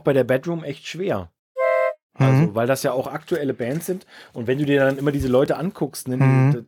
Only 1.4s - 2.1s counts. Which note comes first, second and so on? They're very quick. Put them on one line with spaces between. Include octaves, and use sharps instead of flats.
C5 E5 D#5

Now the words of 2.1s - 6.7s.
Mhm. Also, weil das ja auch aktuelle Bands sind. Und wenn du dir dann immer diese Leute anguckst, ne, Mhm.